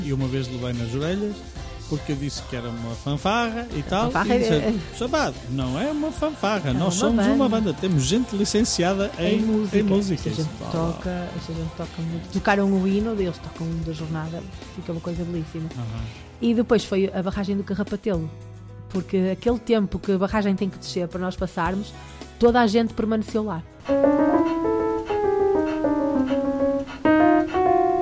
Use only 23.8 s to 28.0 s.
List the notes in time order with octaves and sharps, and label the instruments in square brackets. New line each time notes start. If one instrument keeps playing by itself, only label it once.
[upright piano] C#4
D4
D#4
F4
E4
A4
A4
G#4
G4
G4
D#4
D4
C#4
C4
C#4
C#4
C#4
D#4
F4
F#4
F4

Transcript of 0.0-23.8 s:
que- E uma vez levei nas orelhas porque eu disse que era uma fanfarra e tal. fanfarra e é- disse, Sabado, não é uma fanfarra, Não, nós uma somos banda. uma banda, temos gente licenciada em, em música. em música. Esta gente toca, esta gente toca muito. Tocaram o hino, eles tocam da jornada, fica uma coisa belíssima. Aham. E depois foi a barragem do Carrapatelo, porque aquele tempo que a barragem tem que descer para nós passarmos, toda a gente permaneceu lá.